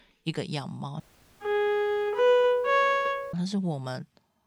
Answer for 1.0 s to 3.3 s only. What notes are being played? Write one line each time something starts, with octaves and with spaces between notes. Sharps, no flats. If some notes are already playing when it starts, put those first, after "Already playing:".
G#4
B4
C#5